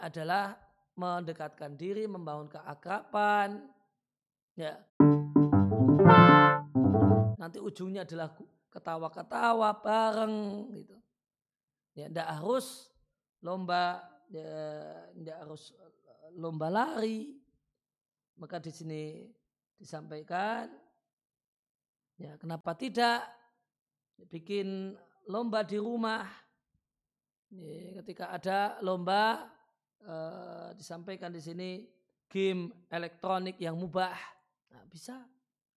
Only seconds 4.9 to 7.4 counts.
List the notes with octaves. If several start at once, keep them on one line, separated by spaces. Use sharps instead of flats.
D3
D3
G2
A2
C3
D3
G3
F3 D4 F4 A4 C5
F3
D3
C3
G2
A2
G2
A2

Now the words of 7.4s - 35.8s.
nanti ujungnya adalah ketawa-ketawa bareng gitu. Ya, tidak harus lomba, ya, tidak harus eh, lomba lari. Maka di sini disampaikan, ya kenapa tidak bikin lomba di rumah. Ya, ketika ada lomba uh, disampaikan di sini game elektronik yang mubah. Nah, bisa